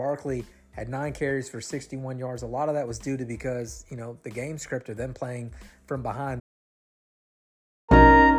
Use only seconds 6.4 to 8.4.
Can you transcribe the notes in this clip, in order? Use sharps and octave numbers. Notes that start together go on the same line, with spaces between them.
A#1 B2 C#4 D#4 A#4 A#5